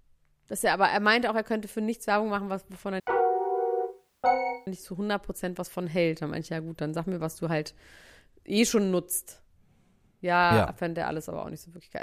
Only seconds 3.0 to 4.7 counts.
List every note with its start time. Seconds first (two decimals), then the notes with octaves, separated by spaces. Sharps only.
3.07 F#4 G4 A#4 B4 F#5
4.24 C4 B4 F#5 A#5 C#7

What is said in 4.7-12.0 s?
nicht zu 100% was von hält. Dann meinte ich, ja gut, dann sag mir, was du halt eh schon nutzt. Ja, Ja. fände er alles aber auch nicht so wirklich geil.